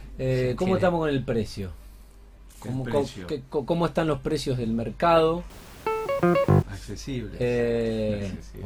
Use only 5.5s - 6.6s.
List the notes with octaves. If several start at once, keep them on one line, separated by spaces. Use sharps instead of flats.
A4
C#5
F3
C#5
G1